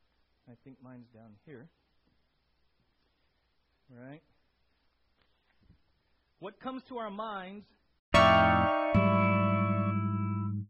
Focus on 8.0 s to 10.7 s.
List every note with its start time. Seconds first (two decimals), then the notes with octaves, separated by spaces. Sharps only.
8.14 F2 A2 D#4 D5 E5 F5 G5 C#6
8.94 G#2 F#3 G3 E4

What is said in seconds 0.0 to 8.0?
I think mine's down here. Right? What comes to our minds